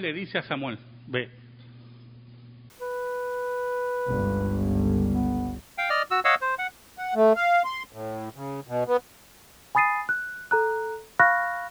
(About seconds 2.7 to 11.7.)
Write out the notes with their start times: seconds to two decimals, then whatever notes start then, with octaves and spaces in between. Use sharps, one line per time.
2.80 B4
4.07 G1 C#2
5.12 B3
5.78 F5 G5
5.90 D5 D#5 F6
6.11 F#4 E6
6.25 C#5 D#5 F5 F#5 E6
6.41 C5
6.59 F#5
6.98 F#5
7.15 A3
7.36 F5
7.65 C6
7.92 A2
8.35 C#3
8.68 B2
8.87 B3
9.75 G#5 B5 D#6 A6 C7 D#7
10.09 F#6
10.51 A4 A#5 F#6
11.19 F5 B5 C#6 F6 F#6 A#6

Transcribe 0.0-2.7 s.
le dice a Samuel, ve,